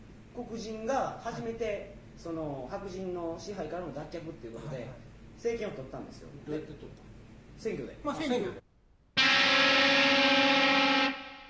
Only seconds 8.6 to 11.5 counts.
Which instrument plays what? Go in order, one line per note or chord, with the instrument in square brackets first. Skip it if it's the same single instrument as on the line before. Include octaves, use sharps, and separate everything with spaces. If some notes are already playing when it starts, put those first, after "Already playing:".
[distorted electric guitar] C4 C#4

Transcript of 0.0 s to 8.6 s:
黒人が初めてその白人の支配からの脱却っていうことで、はいはい政権を取ったんですよ。どうやって取っ選挙で。まあ選挙で。